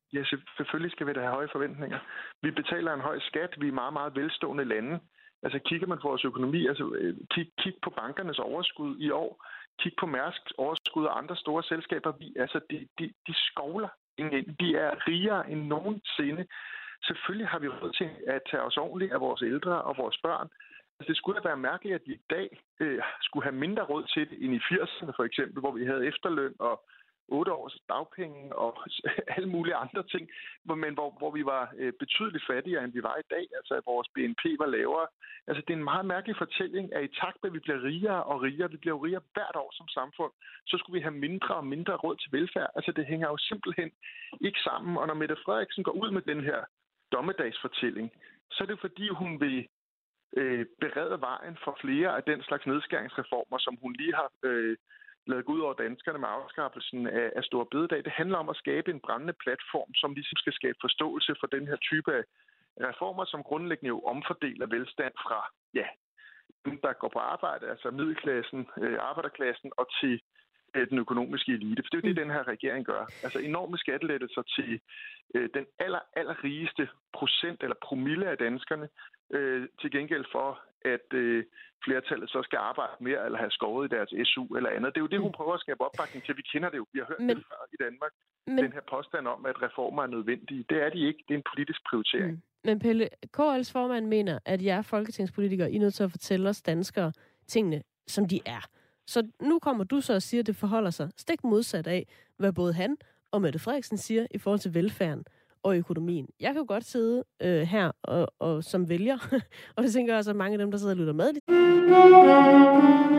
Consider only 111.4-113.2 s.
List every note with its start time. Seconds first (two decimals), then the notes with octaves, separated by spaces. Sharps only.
111.50 F4
111.89 F#4
112.25 C#4
112.75 D4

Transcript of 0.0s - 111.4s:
Ja, selvfølgelig skal vi da have høje forventninger. Vi betaler en høj skat. Vi er meget, meget velstående lande. Altså kigger man på vores økonomi, altså øh, kig, kig på bankernes overskud i år, kig på Mærsks overskud og andre store selskaber. Vi, altså, de, de, de skovler De er rigere end nogensinde. Selvfølgelig har vi råd til at tage os ordentligt af vores ældre og vores børn. Altså, det skulle da være mærkeligt, at vi i dag øh, skulle have mindre råd til det end i 80'erne for eksempel, hvor vi havde efterløn og otte års dagpenge og alle mulige andre ting, men hvor, hvor vi var øh, betydeligt fattigere, end vi var i dag. Altså, at vores BNP var lavere. Altså, det er en meget mærkelig fortælling, at i takt med, at vi bliver rigere og rigere, vi bliver jo rigere hvert år som samfund, så skulle vi have mindre og mindre råd til velfærd. Altså, det hænger jo simpelthen ikke sammen. Og når Mette Frederiksen går ud med den her dommedagsfortælling, så er det fordi, hun vil øh, berede vejen for flere af den slags nedskæringsreformer, som hun lige har øh, lavet ud over danskerne med afskaffelsen af, af Stor Bededag. Det handler om at skabe en brændende platform, som ligesom skal skabe forståelse for den her type af reformer, som grundlæggende jo omfordeler velstand fra ja, dem, der går på arbejde, altså middelklassen, øh, arbejderklassen, og til øh, den økonomiske elite. For det er jo det, mm. den her regering gør. Altså enorme skattelettelser til øh, den aller, aller rigeste procent eller promille af danskerne, øh, til gengæld for, at øh, flertallet så skal arbejde mere eller have skåret i deres SU eller andet. Det er jo det, hun mm. prøver at skabe opbakning til. Vi kender det jo. Vi har hørt men, det før i Danmark. Men, den her påstand om, at reformer er nødvendige. Det er de ikke. Det er en politisk prioritering. Mm. Men Pelle, KL's formand mener, at jeg er folketingspolitiker, I er nødt til at fortælle os danskere tingene, som de er. Så nu kommer du så og siger, at det forholder sig stik modsat af, hvad både han og Mette Frederiksen siger i forhold til velfærden og økonomien. Jeg kan jo godt sidde øh, her og, og som vælger, og det tænker jeg også, at mange af dem, der sidder og lytter med, de